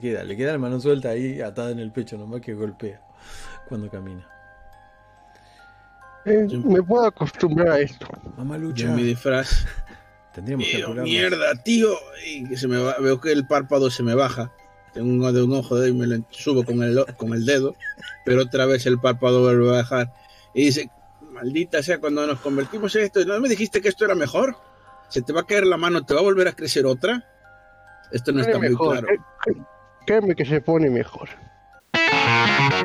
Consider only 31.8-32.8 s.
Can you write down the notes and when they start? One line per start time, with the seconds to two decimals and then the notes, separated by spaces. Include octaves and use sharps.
31.95 E4
32.09 C#4 A4
32.27 A#2
32.45 G#3 F4
32.58 C#3
32.71 F#3 A#4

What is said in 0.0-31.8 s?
queda. Le queda la mano suelta ahí, atada en el pecho, nomás que golpea cuando camina. Eh, me puedo acostumbrar a esto. Mamá Yo lucha. en mi disfraz. Tendríamos que apurarnos. mierda, tío. Y que se me va- veo que el párpado se me baja. Tengo un, de un ojo de y me lo subo con el, con el dedo, pero otra vez el párpado vuelve a bajar. Y dice, maldita sea, cuando nos convertimos en esto, ¿no me dijiste que esto era mejor? ¿Se te va a caer la mano? ¿Te va a volver a crecer otra? Esto no está muy claro. Créeme que se pone mejor.